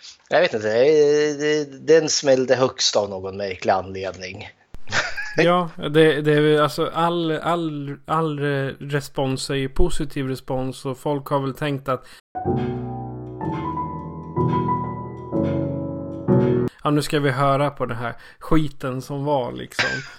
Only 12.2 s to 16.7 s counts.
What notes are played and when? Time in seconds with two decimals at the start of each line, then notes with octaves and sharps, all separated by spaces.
12.35 F#5
12.44 B1 B2 A3 G5
13.41 E1 E2 D#3 A5
13.54 C6
13.64 B5
13.77 B5
14.36 E2 B2 G3 B5
14.53 B5
14.68 B5
14.84 B5
15.32 F#1 F#2 E3 A3
16.28 E1 E2 B2 F#3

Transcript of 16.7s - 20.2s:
ja, nu ska vi höra på den här skiten som var liksom.